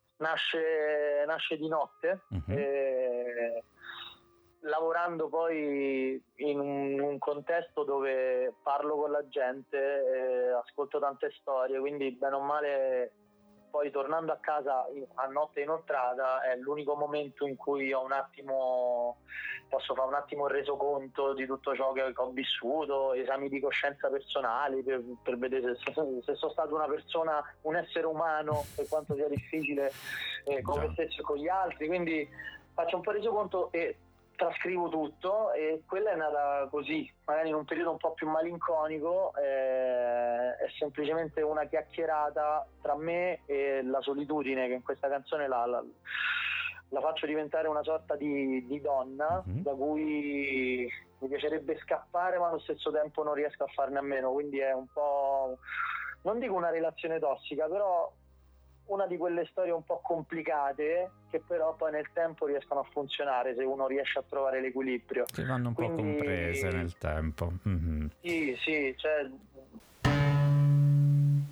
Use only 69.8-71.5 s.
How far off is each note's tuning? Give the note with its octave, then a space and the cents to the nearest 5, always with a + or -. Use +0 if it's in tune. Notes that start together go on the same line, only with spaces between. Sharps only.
D3 -40